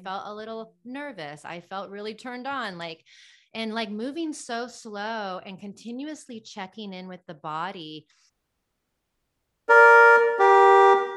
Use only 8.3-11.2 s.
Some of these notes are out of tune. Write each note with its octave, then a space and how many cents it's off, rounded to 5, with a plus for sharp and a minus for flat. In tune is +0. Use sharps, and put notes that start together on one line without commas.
A#4 +0 D5 -15
G4 +0 A#4 +30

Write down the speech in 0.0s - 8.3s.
felt a little nervous. I felt really turned on. Like, and like moving so slow and continuously checking in with the body